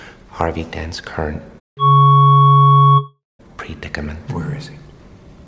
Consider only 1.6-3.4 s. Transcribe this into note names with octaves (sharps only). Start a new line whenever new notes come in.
C#3 C#6